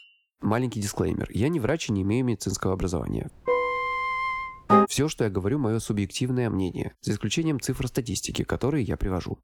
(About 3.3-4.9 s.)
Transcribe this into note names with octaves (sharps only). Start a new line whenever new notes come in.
B4 C6
G#3 C4 G4 G#5 A#5 D#6